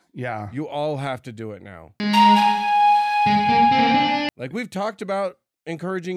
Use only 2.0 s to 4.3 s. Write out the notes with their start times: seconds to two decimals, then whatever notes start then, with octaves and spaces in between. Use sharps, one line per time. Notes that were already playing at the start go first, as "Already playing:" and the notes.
Already playing: G#3
2.13 A#5
2.36 G#5
3.26 G#3
3.49 A#3
3.72 C4
3.78 A#3
3.86 C4
3.94 D4